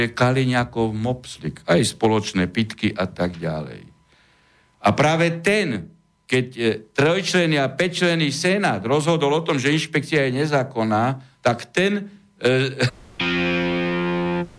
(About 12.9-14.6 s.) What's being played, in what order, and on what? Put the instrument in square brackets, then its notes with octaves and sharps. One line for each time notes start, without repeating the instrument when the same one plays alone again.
[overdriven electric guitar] F3 C4